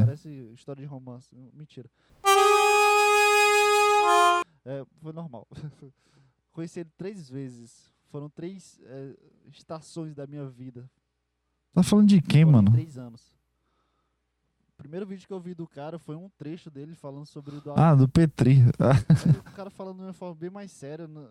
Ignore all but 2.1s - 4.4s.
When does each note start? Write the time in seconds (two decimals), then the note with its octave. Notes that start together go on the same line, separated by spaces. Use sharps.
2.26 G4
2.36 G#4
4.02 F4